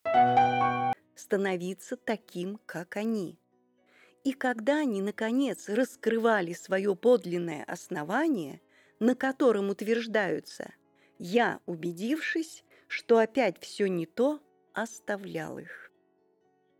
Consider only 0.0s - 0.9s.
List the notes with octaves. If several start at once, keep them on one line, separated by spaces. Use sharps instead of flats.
E5
B2 F#5
G5
C#6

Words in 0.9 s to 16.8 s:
становиться таким, как они. И когда они, наконец, раскрывали свое подлинное основание, на котором утверждаются «я, убедившись, что опять все не то, оставлял их».